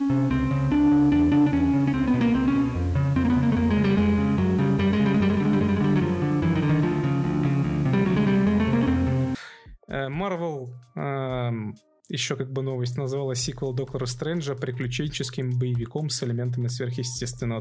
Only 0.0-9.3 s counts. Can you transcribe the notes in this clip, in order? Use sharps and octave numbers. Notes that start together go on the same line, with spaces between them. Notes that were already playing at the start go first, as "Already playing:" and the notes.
Already playing: C#4
C3
C#2 C4
C#3
C#2 D4
C#3
E2 D4
C#3 D4
D4
E2 C#4
C#3
C#4
C#2 C4
B3
B2
A#3
C#2 C4
C#4
B2
F2
C#3
F2 C4
A#3
B3
C#3
A#3
A3
F2 A#3
G#3
C#3
G3
F2 G#3
C#3
F#2 F#3
C#3 G3
F#2 G3
G#3
C#3
G3
G#3
F#2 G3
G#3
G3
D3 G#3
G3
F#2 G#3
G3
G#3
D3 G3
F#3
F#2 F3
D3
F#2 E3
D#3
D3
D#3
D2 F3
C#3
D2
C#3
D2
C3
G3
D2 F#3
G#3
C3 G3
F2 G#3
A3
C3
A#3
C#4
F2 C4
C3